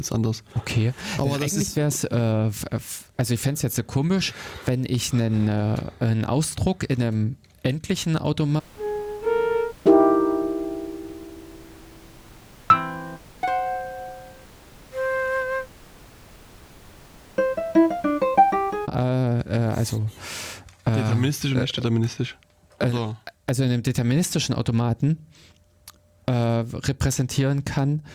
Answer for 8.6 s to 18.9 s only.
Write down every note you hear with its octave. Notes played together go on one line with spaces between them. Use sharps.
G#4
A4 A#4
D#4 E4 G4 A#4
E3 C4 E6
C5 F#5
C5
C5
E5
E4
F5
D4
C5
G5
G4
G#4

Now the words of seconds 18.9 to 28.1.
äh, äh, also äh, Deterministisch und nicht deterministisch. äh, Also, also in einem deterministischen Automaten äh, repräsentieren kann